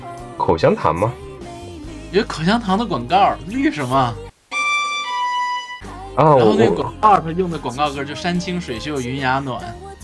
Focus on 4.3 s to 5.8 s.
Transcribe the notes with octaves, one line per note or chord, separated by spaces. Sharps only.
D6
B5